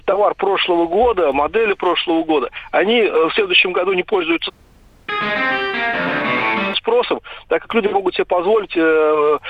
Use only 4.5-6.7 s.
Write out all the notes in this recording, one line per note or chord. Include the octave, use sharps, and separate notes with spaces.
G#4
G#3
C4
G4
A#3
F2
D2
B2
A2
G3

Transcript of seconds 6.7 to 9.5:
спросом, так как люди могут себе позволить э,